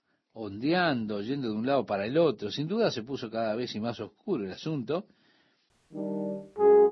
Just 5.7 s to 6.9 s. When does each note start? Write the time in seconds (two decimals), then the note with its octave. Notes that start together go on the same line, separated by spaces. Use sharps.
5.93 D#3 G3 D4
6.58 F#2 G#3 F#4 G#4